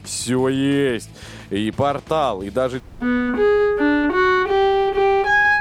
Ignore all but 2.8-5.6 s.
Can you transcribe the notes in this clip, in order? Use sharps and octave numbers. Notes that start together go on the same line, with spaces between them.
B3
G#4
D4
F#4
G4
G4
G#5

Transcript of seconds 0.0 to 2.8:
все есть. И портал, и даже